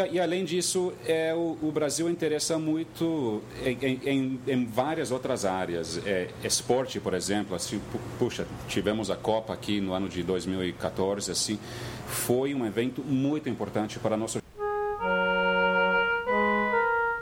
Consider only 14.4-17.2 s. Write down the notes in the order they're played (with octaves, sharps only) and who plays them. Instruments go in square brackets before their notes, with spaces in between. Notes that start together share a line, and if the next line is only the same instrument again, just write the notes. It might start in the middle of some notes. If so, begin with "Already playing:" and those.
[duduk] G#4
[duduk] F#3 [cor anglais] A#4
[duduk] G#3 [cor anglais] B4
[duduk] A#4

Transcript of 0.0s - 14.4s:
e, além disso, é, o, o, Brasil interessa muito em, em, em várias outras áreas. É, esporte, por exemplo, assim, puxa, tivemos a Copa aqui no ano de 2014, assim, foi um evento muito importante para nosso